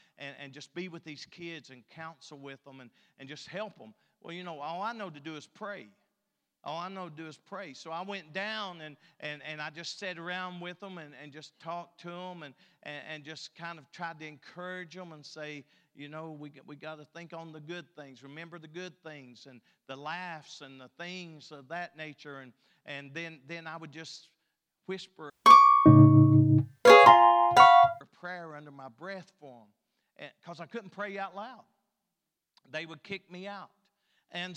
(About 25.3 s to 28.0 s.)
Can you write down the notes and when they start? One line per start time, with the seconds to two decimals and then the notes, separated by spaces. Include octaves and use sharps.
25.46 C#6 D6
25.86 A2 C#3 D#4
26.85 G#4 B4 C#5 F5
27.06 F4 G#5 A#5 C6
27.57 F5 F#5 B5 C#6